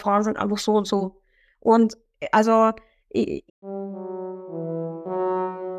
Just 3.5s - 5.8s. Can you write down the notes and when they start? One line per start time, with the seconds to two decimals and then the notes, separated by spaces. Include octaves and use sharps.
3.63 G3
3.92 F#3
4.48 E3
5.06 F#3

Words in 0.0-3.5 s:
Frauen sind einfach so und so. Und also e,